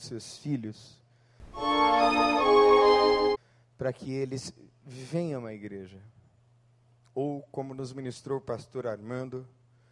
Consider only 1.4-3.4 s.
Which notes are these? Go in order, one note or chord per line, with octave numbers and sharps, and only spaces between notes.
A#3 D4 F4 A4 C#6
D#6
C4 D#4 G#4 C#6
C6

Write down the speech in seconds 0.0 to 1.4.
seus filhos